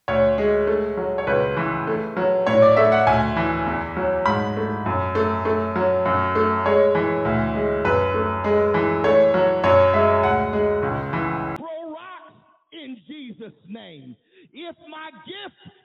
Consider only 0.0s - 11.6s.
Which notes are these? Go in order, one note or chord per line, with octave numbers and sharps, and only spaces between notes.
D2 C#5
G#3
A3
F#3
C#5
C#2 B4
E3
A3
F#3
A2 C#5
D5
A3 E5
F#5
D2 G#5
E3
E2
F#3
G#2 B5
A3
F#2
A3
A3
F#3
F#2
A3
G#3 C#5
E3
D2
G#3
F#2 B4
A3
G#3
E3
A3 C#5
F#3
F#2 C#5
G#3 E5
D2 F#5
G#3
C#2
E3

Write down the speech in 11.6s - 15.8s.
throw rocks in Jesus' name. If my gift